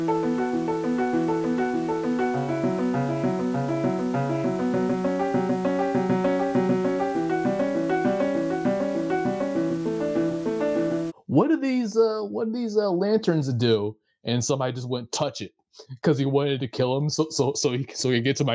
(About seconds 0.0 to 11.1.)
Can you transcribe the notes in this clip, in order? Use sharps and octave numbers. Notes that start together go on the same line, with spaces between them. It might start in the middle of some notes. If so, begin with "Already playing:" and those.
Already playing: E3
A4
B3
F#4
E3
A4
B3
F#4
E3
A4
B3
F#4
E3
A4
B3
F#4
C#3
E4
F#3
B3
C#3
E4
F#3
B3
C#3
E4
F#3
B3
C#3
E4
F#3
B3
F#3
F#3
C#4
G4
F#3
F#3
C#4
G4
F#3
F#3
C#4
G4
F#3
F#3
C#4
G4
E3
F#4
G3
C#4
E3
F#4
G3
C#4
E3
F#4
G3
C#4
E3
F#4
G3
C#4
E3
E3
A3
D4
E3
E3
A3
D4
E3
E3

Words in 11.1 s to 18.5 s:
What do these uh what do these uh, lanterns do? And somebody just went touch it because he wanted to kill him so so so he so he get to my